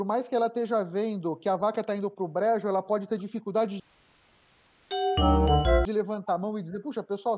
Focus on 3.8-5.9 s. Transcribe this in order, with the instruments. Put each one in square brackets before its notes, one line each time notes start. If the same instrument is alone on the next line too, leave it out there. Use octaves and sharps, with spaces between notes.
[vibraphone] G4 F#5
[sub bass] D2 [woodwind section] D#3 F#3 [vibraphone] D4 G5
[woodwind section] D3 [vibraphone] F#5
[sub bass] A#1 [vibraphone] F4 [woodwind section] C5 E5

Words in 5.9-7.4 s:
de levantar a mão e dizer: puxa, pessoal,